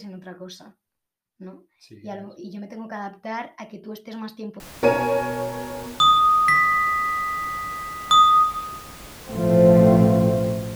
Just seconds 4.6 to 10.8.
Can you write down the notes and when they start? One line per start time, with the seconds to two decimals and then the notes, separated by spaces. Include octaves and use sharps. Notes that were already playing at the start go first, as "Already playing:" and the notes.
4.83 B2 A#4 C#5 G#5 A5 D#7
6.00 D#6
6.48 B6
8.11 D#6
9.29 A1 B2 F3 A3 C4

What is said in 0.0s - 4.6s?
en otra cosa. ¿no? y, yo me tengo que adaptar a que tú estés más tiempo